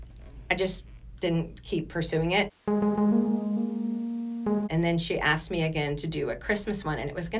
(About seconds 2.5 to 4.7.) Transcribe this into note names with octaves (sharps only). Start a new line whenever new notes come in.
G#3
G#3
G#3
A#3
G#3
A#3
G#3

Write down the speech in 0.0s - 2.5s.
I just didn't keep pursuing it.